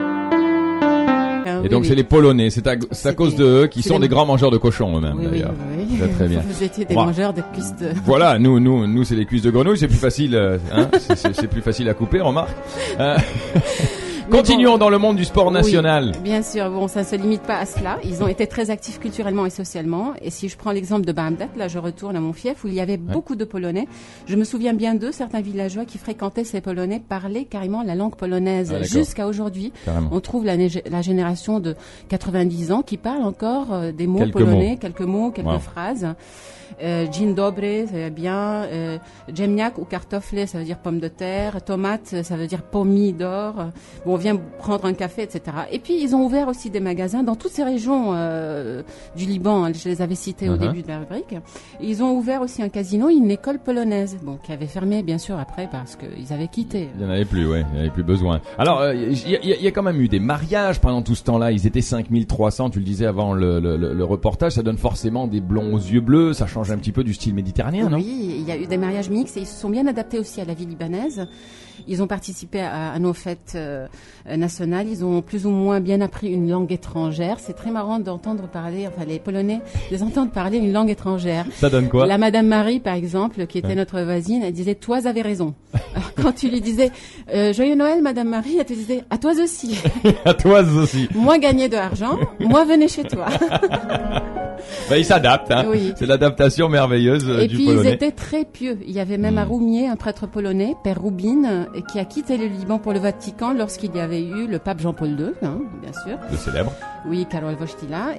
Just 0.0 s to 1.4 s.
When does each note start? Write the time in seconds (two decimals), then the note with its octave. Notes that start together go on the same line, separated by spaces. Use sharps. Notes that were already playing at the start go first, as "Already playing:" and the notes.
Already playing: G2 F3 D4
0.32 E4
0.82 D4
1.07 C4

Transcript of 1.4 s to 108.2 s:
hein, Et oui, donc oui. c'est les Polonais, c'est à, c'est à cause de eux qui sont des grands mangeurs de cochons eux-mêmes Oui, d'ailleurs. oui. Très, très bien. Vous étiez des mangeurs de cuisses de... Voilà, nous, nous, nous, c'est les cuisses de grenouille, c'est plus facile, euh, hein, c'est plus facile à couper, remarque. Continuons bon. dans le monde du sport national. Oui, bien sûr, bon, ça ne se limite pas à cela. Ils ont été très actifs culturellement et socialement. Et si je prends l'exemple de Bamdat, là je retourne à mon fief où il y avait beaucoup de Polonais. Je me souviens bien d'eux, certains villageois qui fréquentaient ces Polonais parlaient carrément la langue polonaise. Ah. Jusqu'à aujourd'hui, on trouve la, génération de 90 ans qui parle encore euh, des mots Quelques polonais, mots. quelques mots, quelques Wow. phrases. Euh, Dzień dobry, ça veut dire bien. Euh, ou kartofle, ça veut dire pomme de terre. Tomate, ça veut dire pomidor. Bon, on vient prendre un café, etc. Et puis, ils ont ouvert aussi des magasins dans toutes ces régions euh, du Liban. hein, je les avais cités au Uh-huh. début de la rubrique. Ils ont ouvert aussi un casino, une école polonaise, bon, qui avait fermé, bien sûr, après, parce qu'ils avaient quitté. Il n'y en avait plus, ouais, il n'y en avait plus besoin. Alors, euh, il y, a- il y a- il y a quand même eu des mariages pendant tout ce temps-là. Ils étaient 5300, tu le disais avant le, le- le- le reportage. Ça donne forcément des blonds aux yeux bleus. Ça change un petit peu du style méditerranéen, non? Oui, il y a eu des mariages mixtes et ils se sont bien adaptés aussi à la vie libanaise. Ils ont participé à, à nos fêtes euh, euh, nationales. Ils ont plus ou moins bien appris une langue étrangère. C'est très marrant d'entendre parler, enfin les Polonais, les entendre parler une langue étrangère. Ça donne quoi La Madame Marie, par exemple, qui était Ouais. notre voisine, elle disait "Toi avez raison." Alors, quand tu lui disais euh, "Joyeux Noël, Madame Marie", elle te disait "À toi aussi." À toi aussi. moi gagner de l'argent, moi venez chez toi. Bah, ils s'adaptent, hein. Oui. C'est l'adaptation merveilleuse euh, Et du puis polonais. ils étaient très pieux. Il y avait même Mm. un Roumier, un prêtre polonais, Père Roubin, euh, qui a quitté le Liban pour le Vatican lorsqu'il y avait eu le pape Jean-Paul II, hein, bien sûr. Le célèbre. Oui, Karol Wojtyla.